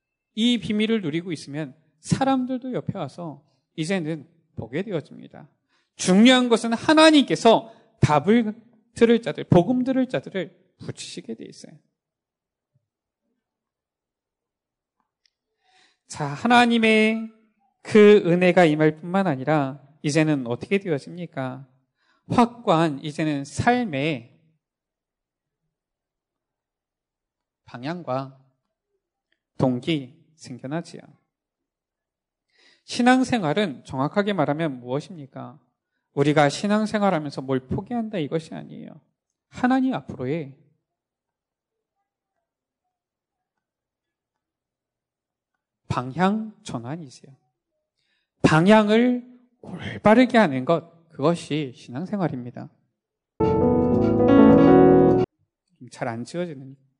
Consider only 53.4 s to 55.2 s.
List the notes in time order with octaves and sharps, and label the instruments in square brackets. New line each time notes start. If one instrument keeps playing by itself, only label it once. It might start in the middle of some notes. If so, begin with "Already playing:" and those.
Already playing: [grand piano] F#1 E2 B2 F#3 A4
B3
A1 A2 F#3
B3
C#4
A3
E1 E2 E3 B3
C#4
F#4
B2 F#3